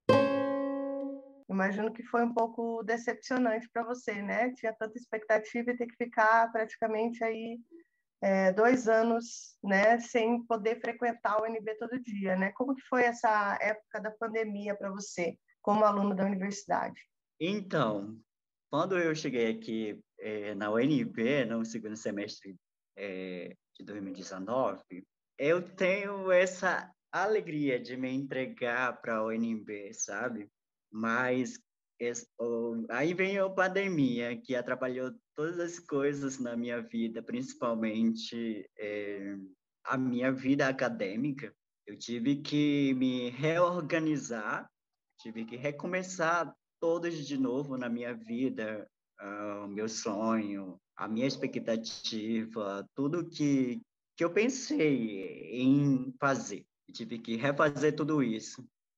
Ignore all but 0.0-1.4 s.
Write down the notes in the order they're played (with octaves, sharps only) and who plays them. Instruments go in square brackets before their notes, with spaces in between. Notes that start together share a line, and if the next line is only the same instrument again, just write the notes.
[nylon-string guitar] C#4 C5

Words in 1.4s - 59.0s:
Imagino que foi um pouco decepcionante para você, né? Tinha tanta expectativa e ter que ficar praticamente aí é, dois anos, né, sem poder frequentar o UNB todo dia, né? Como que foi essa época da pandemia para você, como aluno da universidade? Então, quando eu cheguei aqui é, na UNB, no segundo semestre é, de 2019, eu tenho essa alegria de me entregar para a UNB, sabe? Mas aí vem a pandemia, que atrapalhou todas as coisas na minha vida, principalmente é, a minha vida acadêmica. Eu tive que me reorganizar, tive que recomeçar todos de novo na minha vida, uh, o meu sonho, a minha expectativa, tudo que, que eu pensei em fazer. Tive que refazer tudo isso.